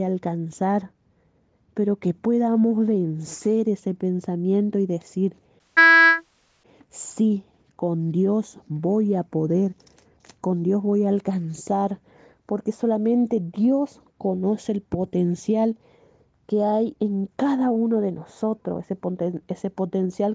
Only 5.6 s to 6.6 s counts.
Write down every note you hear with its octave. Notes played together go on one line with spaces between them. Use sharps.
E4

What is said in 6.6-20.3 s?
sí, con Dios voy a poder, con Dios voy a alcanzar, porque solamente Dios conoce el potencial que hay en cada uno de nosotros, ese, ese potencial